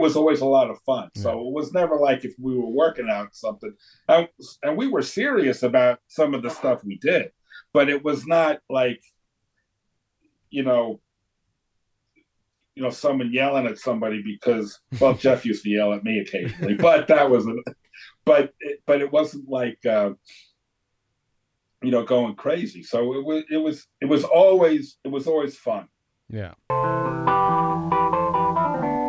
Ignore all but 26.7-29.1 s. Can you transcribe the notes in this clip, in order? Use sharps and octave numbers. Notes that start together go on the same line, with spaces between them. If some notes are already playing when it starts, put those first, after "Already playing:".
Already playing: C3 A4 C5
E3
C3
F2 G4 B4
E3
F2
E3 G4 B4
F2 A4 C5
E3 G4 B4
F3 E4
D4
D2 C4
B3 D4